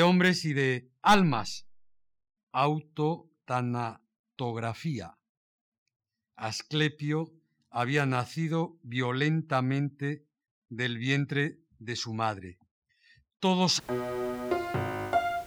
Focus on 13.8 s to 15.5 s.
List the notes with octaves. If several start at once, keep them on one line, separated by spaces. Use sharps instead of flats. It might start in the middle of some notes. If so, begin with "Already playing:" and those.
B2
F4
G#1
F5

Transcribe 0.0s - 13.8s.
hombres y de almas. Autotanatografía. Asclepio había nacido violentamente del vientre de su madre. Todos